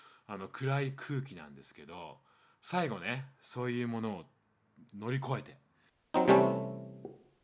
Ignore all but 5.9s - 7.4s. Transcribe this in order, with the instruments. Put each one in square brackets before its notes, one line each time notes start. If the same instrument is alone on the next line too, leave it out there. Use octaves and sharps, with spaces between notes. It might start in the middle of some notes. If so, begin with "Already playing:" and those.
[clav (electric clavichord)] F#3 C4 D#4
C3 E3 G3 A3 C4 C#4